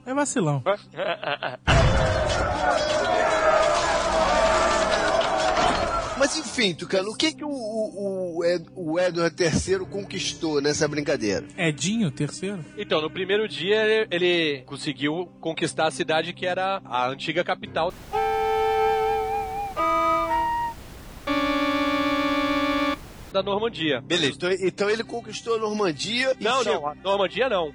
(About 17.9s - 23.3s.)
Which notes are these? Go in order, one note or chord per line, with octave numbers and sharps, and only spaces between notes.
A4 G5
E4 D#6
A#5
C#4 D4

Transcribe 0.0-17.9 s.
É vacilão. Mas enfim, Tucano, o que que o, o, o o Edward III conquistou nessa brincadeira? Edinho, terceiro. Então, no primeiro dia ele, ele conseguiu conquistar a cidade que era a antiga capital